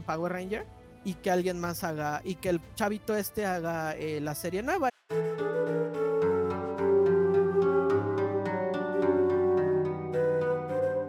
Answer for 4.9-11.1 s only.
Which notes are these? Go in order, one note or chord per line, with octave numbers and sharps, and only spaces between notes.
E3 A4
A4
D4 G#4
B4
E3 A#4
C#4 A4
F#2
G3
F#2 G4
F3
F3
C#4
G#2
G3
F#3
D4
G4
F#2 F#4
G3
D#3
B3
D#3 B4
B3
G2 C5
C5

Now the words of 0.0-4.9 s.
Power Ranger y que alguien más haga, y que el chavito este haga eh, la serie nueva.